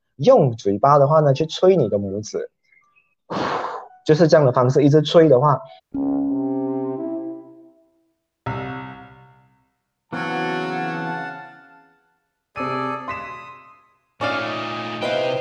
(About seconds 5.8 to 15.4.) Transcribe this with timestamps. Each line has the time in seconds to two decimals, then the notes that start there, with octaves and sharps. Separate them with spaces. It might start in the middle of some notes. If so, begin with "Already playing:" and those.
5.94 C#2 C#4
6.31 C3
6.97 E4
8.46 C2
10.13 C#3 E3 F#3 B3 C4 F5 F#5 A5
12.56 C3 G#4 A4 D5 D#7
13.08 C6 D#6 B6 E7
14.21 A#2 A3 C#4 D#4 D5 F5
15.02 C3 E4 B4 C5 D#5 F5 G5